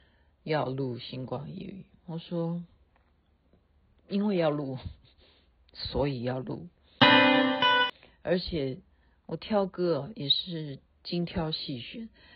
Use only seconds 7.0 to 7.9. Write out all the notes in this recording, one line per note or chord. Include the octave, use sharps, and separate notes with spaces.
C4 D4 B4
B4